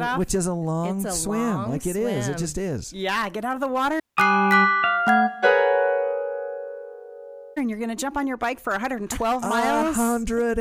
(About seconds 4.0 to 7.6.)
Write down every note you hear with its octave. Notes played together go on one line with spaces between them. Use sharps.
G3 G#5 D6 D#6 F#6 C7
D6 F#6 B6
F5
A3 F#5 G#6
G#4 A#4 B4 C#5 F#5